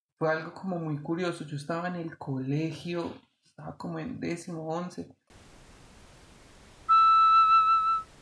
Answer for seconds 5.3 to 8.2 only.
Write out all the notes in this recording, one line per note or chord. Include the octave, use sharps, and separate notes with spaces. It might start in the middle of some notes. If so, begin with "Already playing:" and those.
E6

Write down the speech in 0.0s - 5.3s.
fue algo como muy curioso. Yo estaba en el colegio, estaba como en décimo, once,